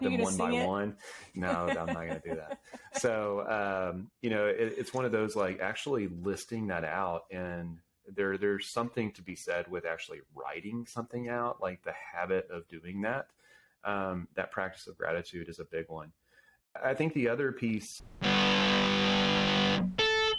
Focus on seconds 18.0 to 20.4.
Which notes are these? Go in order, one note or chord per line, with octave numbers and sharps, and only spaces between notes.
G2 B3
A4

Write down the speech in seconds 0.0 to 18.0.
them one by it? one. No, I'm not going to do that. So, um, you know, it, it's one of those like actually listing that out and there, there's something to be said with actually writing something out, like the habit of doing that. Um, that practice of gratitude is a big one. I think the other piece